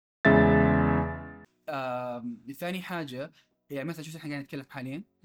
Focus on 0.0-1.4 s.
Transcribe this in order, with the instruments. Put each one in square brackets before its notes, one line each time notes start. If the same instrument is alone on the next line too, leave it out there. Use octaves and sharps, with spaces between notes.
[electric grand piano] E2 C#3 G#3 E5 A6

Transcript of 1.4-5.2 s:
آم، ثاني حاجة يعني مثلا شفت إحنا قاعدين نتكلم حاليا.